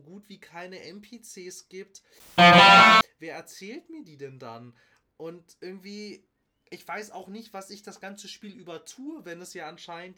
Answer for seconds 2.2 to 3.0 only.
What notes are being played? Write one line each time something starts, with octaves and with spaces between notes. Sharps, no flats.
F3
F3
G3
A3